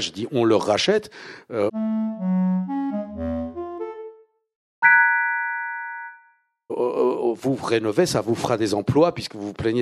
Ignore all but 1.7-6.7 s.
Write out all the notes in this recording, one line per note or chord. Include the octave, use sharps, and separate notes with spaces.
A3
F#3
C#4
G#3
E2
F4
A4
A#5 F#6 G#6 B6 D7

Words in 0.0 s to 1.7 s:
Je dis, on leur rachète, euh,